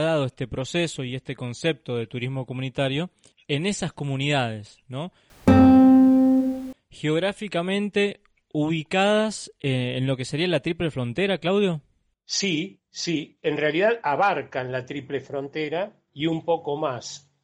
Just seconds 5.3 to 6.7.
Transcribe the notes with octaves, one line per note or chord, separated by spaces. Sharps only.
C4